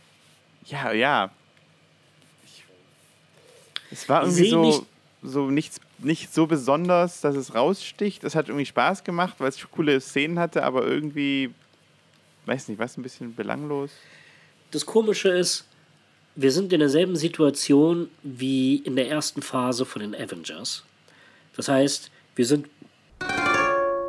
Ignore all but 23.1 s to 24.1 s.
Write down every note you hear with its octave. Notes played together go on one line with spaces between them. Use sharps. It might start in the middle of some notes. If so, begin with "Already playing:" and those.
F#4
G5
F4
D5
C#5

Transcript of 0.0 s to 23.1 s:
Ja, ja. Ich, es war irgendwie so, nicht, so nichts, nicht so besonders, dass es raussticht. Es hat irgendwie Spaß gemacht, weil es coole Szenen hatte, aber irgendwie. Weiß nicht, was ein bisschen belanglos. Das Komische ist, wir sind in derselben Situation wie in der ersten Phase von den Avengers. Das heißt, wir sind